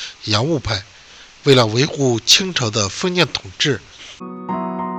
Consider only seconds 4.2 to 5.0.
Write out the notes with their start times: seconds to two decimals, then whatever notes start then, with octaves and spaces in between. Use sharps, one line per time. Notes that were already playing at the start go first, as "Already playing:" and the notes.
Already playing: F#3 B3 C#6 D#6
4.49 F#3 B3 E4 A#5 C6
4.79 A#5 C6